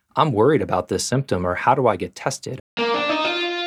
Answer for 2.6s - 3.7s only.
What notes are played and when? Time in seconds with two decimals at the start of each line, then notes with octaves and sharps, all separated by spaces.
2.79 A#3
2.94 D4
3.09 D#4
3.25 F4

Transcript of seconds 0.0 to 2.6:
I'm worried about this symptom, or how do I get tested?